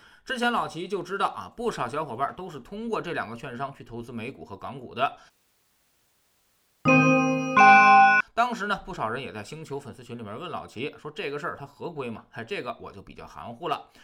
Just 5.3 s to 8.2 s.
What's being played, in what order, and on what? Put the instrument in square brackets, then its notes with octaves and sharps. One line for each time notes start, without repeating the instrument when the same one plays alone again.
[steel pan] D#3 C4 C5 [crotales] D#6 D#7
[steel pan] G#3 [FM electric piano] G5 C6 [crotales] F#6 D7 E7